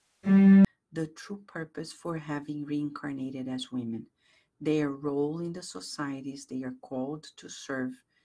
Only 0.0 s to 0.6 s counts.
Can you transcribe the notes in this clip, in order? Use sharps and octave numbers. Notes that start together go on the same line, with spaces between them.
G3